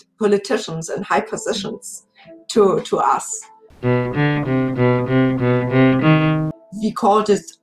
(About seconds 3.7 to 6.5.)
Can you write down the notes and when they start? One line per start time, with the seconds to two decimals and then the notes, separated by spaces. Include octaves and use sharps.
3.83 B2
4.15 D3
4.46 C3
4.77 B2
5.08 C3
5.40 B2
5.71 C3
6.02 D#3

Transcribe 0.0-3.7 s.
politicians and high positions to, to us.